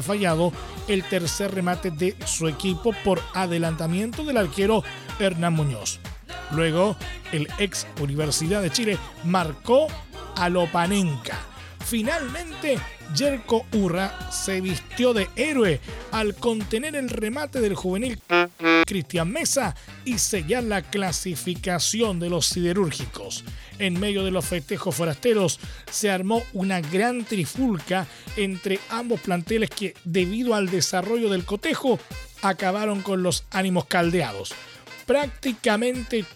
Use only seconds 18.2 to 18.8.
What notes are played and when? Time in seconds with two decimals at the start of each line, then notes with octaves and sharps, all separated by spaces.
18.31 F3
18.62 E3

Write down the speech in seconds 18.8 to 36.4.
Cristian Mesa y sellar la clasificación de los siderúrgicos. En medio de los festejos forasteros se armó una gran trifulca entre ambos planteles que, debido al desarrollo del cotejo, acabaron con los ánimos caldeados. Prácticamente